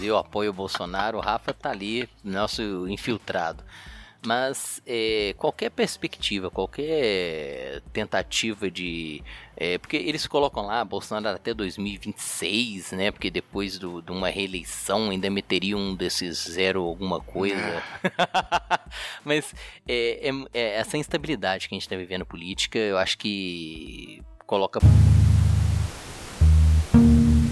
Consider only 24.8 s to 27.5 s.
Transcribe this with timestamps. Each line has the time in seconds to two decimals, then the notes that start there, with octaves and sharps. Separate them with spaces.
24.82 D#2 G#2 C#3
26.41 D#2
26.94 D#1 D2 A#3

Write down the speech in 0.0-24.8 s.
eu apoio o Bolsonaro. O Rafa tá ali, nosso infiltrado. Mas é, qualquer perspectiva, qualquer tentativa de. É, porque eles colocam lá Bolsonaro até 2026, né? Porque depois do, de uma reeleição ainda meteria um desses zero alguma coisa. É. Mas é, é, é, essa instabilidade que a gente está vivendo política, eu acho que coloca